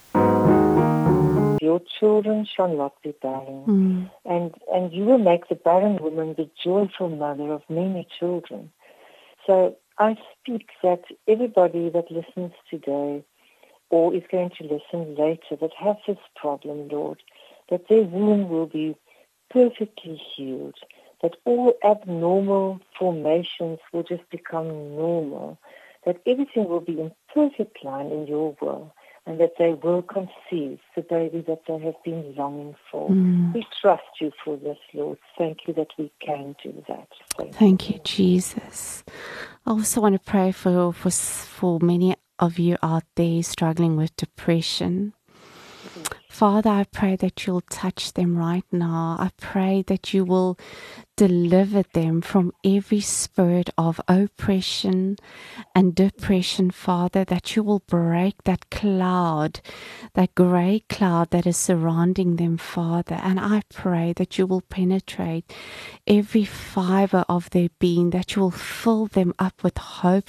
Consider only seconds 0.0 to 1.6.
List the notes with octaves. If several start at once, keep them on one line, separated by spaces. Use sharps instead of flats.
G#2 F#3 B3
D#2 D#3 G#3 D#4 F#4
D#3 A#3 D#4
D#2 D3 F#3
D3 G#3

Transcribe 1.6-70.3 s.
your children shall not be barren, Mm. and and you will make the barren woman the joyful mother of many children. So I speak that everybody that listens today or is going to listen later that has this problem, Lord, that their womb will be perfectly healed, that all abnormal formations will just become normal, that everything will be in perfect line in your will, and that they will conceive the baby that they have been longing for. Mm. We trust you for this, Lord. Thank you that we can do that. Thank, Thank you, Jesus. I also want to pray for, for, for many of you out there struggling with depression. Father, I pray that you'll touch them right now. I pray that you will deliver them from every spirit of oppression and depression, Father, that you will break that cloud, that gray cloud that is surrounding them, Father. And I pray that you will penetrate every fiber of their being, that you will fill them up with hope,